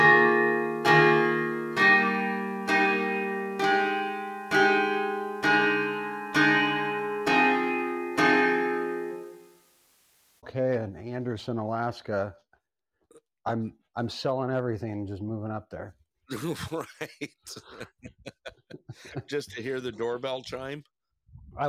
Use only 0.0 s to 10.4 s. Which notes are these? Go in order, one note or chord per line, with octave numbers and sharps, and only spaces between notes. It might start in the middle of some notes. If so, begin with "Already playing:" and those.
Already playing: D#3 A#3 F4 G#4
D#3 A#3 F4 G#4
G3 A#3 D#4 G4
G3 A#3 D#4 G4
G#3 D#4 G4
G#3 D#4 G4
D3 G#3 D#4 G#4
D3 G#3 D#4 G#4
F3 C4 D#4 G#4
F3 C4 D#4 G#4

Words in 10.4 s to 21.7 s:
K in Anderson, Alaska, I'm I'm selling everything and just moving up there. right. Just to hear the doorbell chime. I